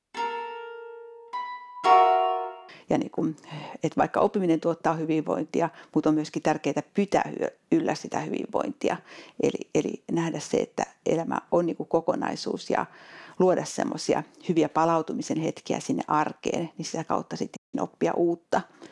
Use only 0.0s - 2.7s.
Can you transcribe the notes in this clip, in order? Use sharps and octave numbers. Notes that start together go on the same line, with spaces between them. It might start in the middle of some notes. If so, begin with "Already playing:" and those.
A4 A#4
B5
F4 F#4 A#4 E5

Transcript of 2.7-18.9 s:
ja niin kuin, että vaikka oppiminen tuottaa hyvinvointia, mutta on myöskin tärkeää pitää yllä sitä hyvinvointia, eli, eli nähdä se, että elämä on niin kuin kokonaisuus ja luoda semmoisia hyviä palautumisen hetkiä sinne arkeen, niin sitä kautta sitten oppia uutta.